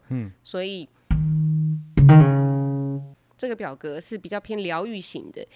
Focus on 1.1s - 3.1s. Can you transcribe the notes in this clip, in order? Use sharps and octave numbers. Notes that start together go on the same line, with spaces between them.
D#3
C#3
D#3
C#3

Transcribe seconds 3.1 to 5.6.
这个表格是比较偏疗愈型的。